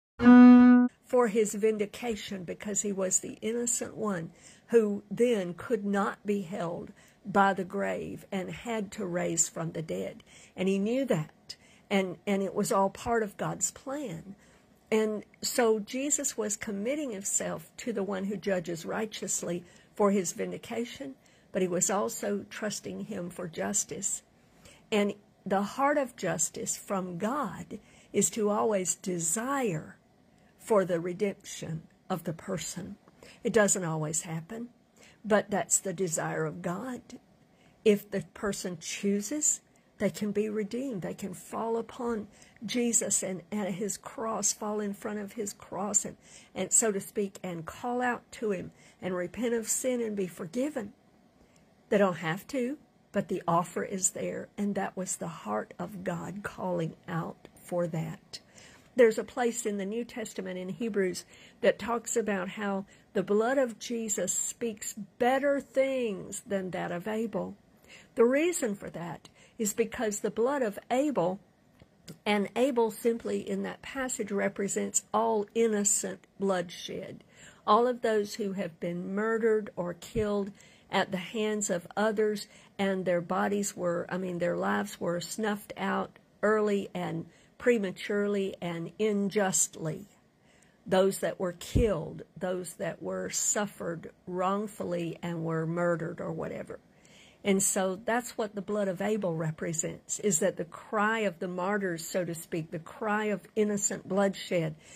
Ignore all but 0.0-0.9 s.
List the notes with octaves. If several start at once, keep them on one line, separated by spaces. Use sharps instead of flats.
B3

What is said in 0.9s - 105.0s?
for his vindication because he was the innocent one who then could not be held by the grave and had to raise from the dead. And he knew that. And, and it was all part of God's plan. And so Jesus was committing himself to the one who judges righteously for his vindication, but he was also trusting him for justice. And the heart of justice from God is to always desire for the redemption of the person. It doesn't always happen, but that's the desire of God. If the person chooses, they can be redeemed. They can fall upon Jesus and at his cross, fall in front of his cross, and, and so to speak, and call out to him and repent of sin and be forgiven. They don't have to, but the offer is there, and that was the heart of God calling out for that. There's a place in the New Testament in Hebrews that talks about how the blood of Jesus speaks better things than that of Abel. The reason for that is because the blood of Abel and Abel simply in that passage represents all innocent bloodshed. All of those who have been murdered or killed at the hands of others and their bodies were, I mean, their lives were snuffed out early and prematurely and unjustly. Those that were killed, those that were suffered wrongfully and were murdered or whatever. And so that's what the blood of Abel represents, is that the cry of the martyrs, so to speak, the cry of innocent bloodshed,